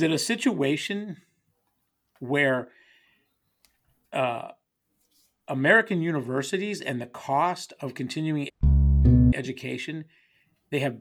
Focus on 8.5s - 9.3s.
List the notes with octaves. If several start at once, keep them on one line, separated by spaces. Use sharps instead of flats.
C#2
B2